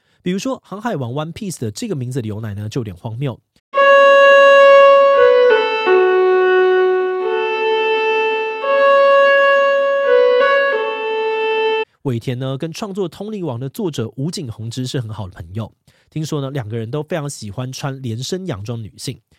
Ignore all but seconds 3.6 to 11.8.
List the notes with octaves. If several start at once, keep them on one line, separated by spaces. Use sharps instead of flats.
C#5
B4
A4
F#4
A4
C#5
B4
C#5
A4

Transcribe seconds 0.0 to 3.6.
比如说《航海王 One Piece》的这个名字的由来呢，就有点荒谬。